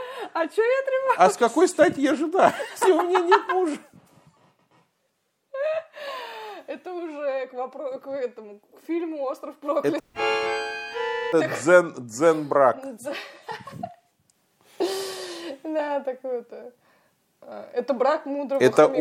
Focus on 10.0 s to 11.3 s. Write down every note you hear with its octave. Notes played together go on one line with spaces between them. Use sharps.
F4 A4 C#5 G#5 D6 F6
G#5 G6
A#4 B4 A5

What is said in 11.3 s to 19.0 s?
Это дзен, дзен-брак. Да, такой-то. Это брак мудрого Это хомяка.